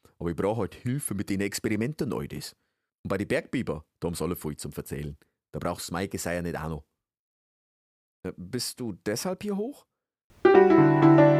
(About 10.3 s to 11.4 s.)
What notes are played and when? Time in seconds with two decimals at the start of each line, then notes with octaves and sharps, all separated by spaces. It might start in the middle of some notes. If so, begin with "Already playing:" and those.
10.45 G4
10.54 G3 F#4
10.70 E4
10.78 D3
11.02 D3 E4
11.18 D4